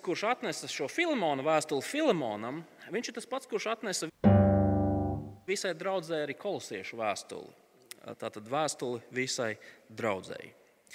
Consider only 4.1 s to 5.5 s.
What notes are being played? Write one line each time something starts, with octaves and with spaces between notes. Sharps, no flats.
D2 G2